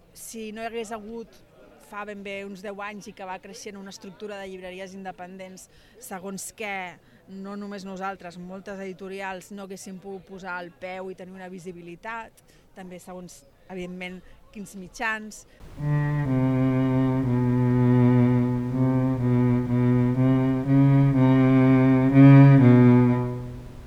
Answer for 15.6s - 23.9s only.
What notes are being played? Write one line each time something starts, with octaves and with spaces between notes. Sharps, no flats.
D3
C3
B2
C3
B2
B2
C3
C#3
C3
C#3
B2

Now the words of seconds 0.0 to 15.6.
si no hi hagués hagut fa ben bé uns 10 anys i que va creixent una estructura de llibreries independents segons què, no només nosaltres, moltes editorials no haguessin pogut posar el peu i tenir una visibilitat, també segons, evidentment, quins mitjans.